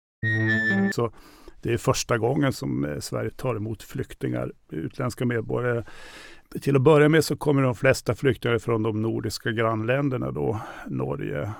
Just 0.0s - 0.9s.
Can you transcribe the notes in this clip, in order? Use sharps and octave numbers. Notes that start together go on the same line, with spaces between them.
A2 A#6
A6
G3